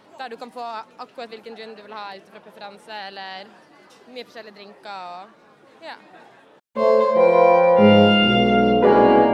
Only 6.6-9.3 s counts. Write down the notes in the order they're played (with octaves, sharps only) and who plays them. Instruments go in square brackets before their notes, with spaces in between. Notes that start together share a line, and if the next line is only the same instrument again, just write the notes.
[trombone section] A3 [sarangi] C5 [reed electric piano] C#5
[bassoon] F3 [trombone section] F4 B4 [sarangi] G5
[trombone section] G#2 [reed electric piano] G#3 [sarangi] F5
[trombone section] B1
[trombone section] C2 C#3 F#4 [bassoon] G#3 [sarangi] A#3 [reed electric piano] B4 D5 G#5